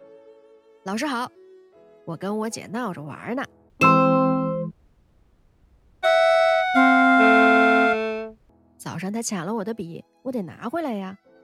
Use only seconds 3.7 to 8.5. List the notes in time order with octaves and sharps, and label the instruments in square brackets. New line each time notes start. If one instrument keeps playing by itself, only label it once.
[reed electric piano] E3 G#3 [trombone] C4 [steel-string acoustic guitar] C5 [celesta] C6 E6 E7
[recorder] E5 [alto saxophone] F#5
[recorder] C4 [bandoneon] F5
[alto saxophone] A3